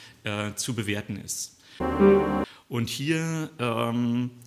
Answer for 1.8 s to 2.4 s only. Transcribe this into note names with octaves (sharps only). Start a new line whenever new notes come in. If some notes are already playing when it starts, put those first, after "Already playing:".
Already playing: D#2 D3 F#3 C4
G3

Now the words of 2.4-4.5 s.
Und hier ähm,